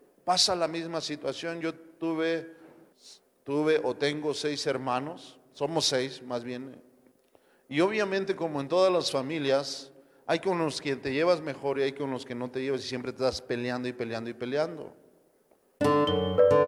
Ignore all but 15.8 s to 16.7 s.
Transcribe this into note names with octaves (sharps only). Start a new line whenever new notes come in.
D3 D4
F#2 G7
B4 D5
D3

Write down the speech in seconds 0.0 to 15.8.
pasa la misma situación. Yo tuve, tuve o tengo seis hermanos, somos seis más bien. Y obviamente como en todas las familias, hay con los que te llevas mejor y hay con los que no te llevas y siempre te estás peleando y peleando y peleando.